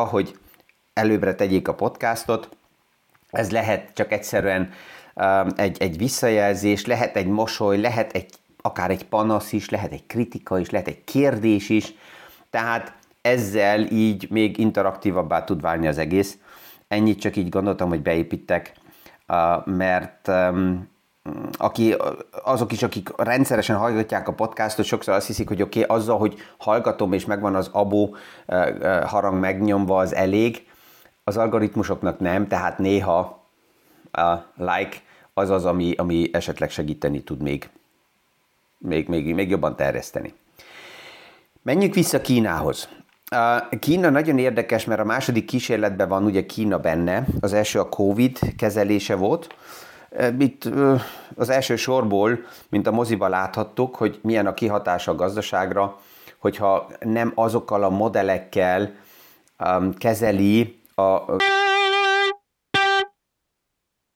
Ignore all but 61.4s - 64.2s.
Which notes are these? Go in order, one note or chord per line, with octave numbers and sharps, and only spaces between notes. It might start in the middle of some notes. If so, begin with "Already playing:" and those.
Already playing: G4
G4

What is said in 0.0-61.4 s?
hogy előbbre tegyék a podcastot. Ez lehet csak egyszerűen egy, egy visszajelzés, lehet egy mosoly, lehet egy, akár egy panasz is, lehet egy kritika is, lehet egy kérdés is. Tehát ezzel így még interaktívabbá tud válni az egész. Ennyit csak így gondoltam, hogy beépítek, mert aki, azok is, akik rendszeresen hallgatják a podcastot, sokszor azt hiszik, hogy oké, okay, azzal, hogy hallgatom és megvan az abó harang megnyomva, az elég. Az algoritmusoknak nem, tehát néha a like az az, ami, ami esetleg segíteni tud még, még, még, még jobban terjeszteni. Menjünk vissza Kínához. Kína nagyon érdekes, mert a második kísérletben van ugye Kína benne. Az első a Covid kezelése volt. Itt az első sorból, mint a moziba láthattuk, hogy milyen a kihatása a gazdaságra, hogyha nem azokkal a modellekkel kezeli a